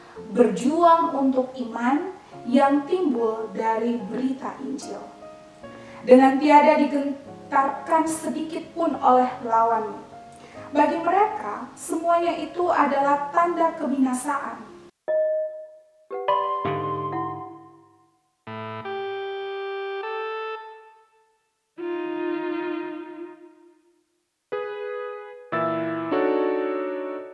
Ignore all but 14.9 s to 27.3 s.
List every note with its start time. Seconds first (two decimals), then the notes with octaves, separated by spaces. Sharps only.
15.08 D#5
16.11 G4 B4 F#5
16.28 D5 B5 C6
16.65 G#2 D3 G4 F5 D6
17.12 E4 F#5
18.47 A2
18.85 G4
20.03 A4
21.80 D#4 F4
24.52 G#4 B4
25.52 A#2 E3 E4 E5 E6 A6
26.11 D4 D#4 F#4 A4 C#5 D5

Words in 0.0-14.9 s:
berjuang untuk iman yang timbul dari berita Injil. Dengan tiada digentarkan sedikit pun oleh lawanmu, bagi mereka, semuanya itu adalah tanda kebinasaan,